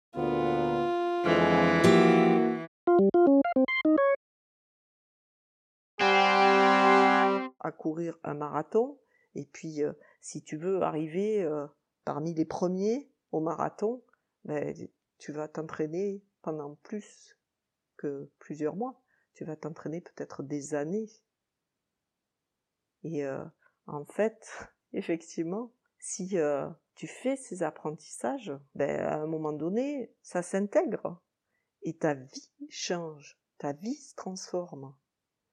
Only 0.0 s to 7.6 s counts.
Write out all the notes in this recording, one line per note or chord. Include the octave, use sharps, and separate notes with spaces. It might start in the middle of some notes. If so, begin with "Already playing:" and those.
D2 A#2 B3 F4
F2 D3 E3 G#3
F3 A#3 E4 F#4 G4
F4
G3
F4
C#4
F5
C4
C6
D#4
C#5
G3 C4 G4 F#5 G#5 C6